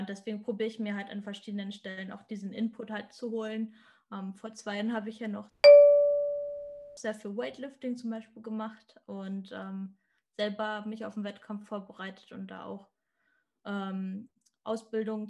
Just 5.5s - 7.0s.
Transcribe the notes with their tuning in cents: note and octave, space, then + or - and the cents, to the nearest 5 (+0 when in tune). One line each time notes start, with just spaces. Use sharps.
D5 -25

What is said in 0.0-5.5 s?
und deswegen probiere ich mir halt an verschiedenen Stellen auch diesen Input halt zu holen. Ähm, vor zwei Jahren habe ich ja noch